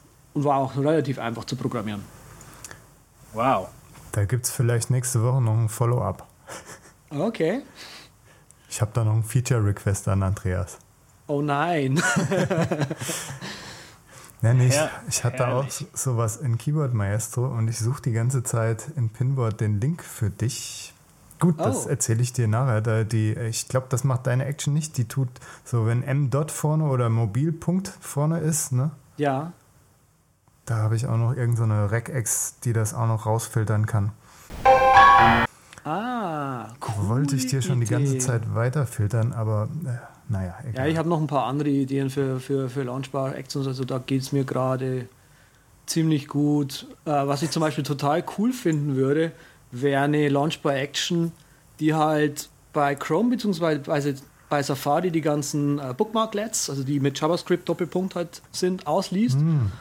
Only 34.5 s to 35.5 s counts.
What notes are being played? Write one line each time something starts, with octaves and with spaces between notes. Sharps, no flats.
C5 G5
G5 B5 C#6 G#6
A#1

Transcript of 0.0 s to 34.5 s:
und war auch relativ einfach zu programmieren. Wow. Da gibt es vielleicht nächste Woche noch ein Follow-up. Okay. Ich habe da noch einen Feature-Request an Andreas. Oh nein. Ja, nee, ich, ich hatte auch herrlich. so- sowas in Keyboard Maestro und ich suche die ganze Zeit in Pinboard den Link für dich. Gut, das Oh. erzähle ich dir nachher. Da die, ich glaube, das macht deine Action nicht. Die tut so, wenn M. Dot vorne oder Mobilpunkt vorne ist, ne? ja. Da habe ich auch noch irgendeine so Regex, die das auch noch rausfiltern kann.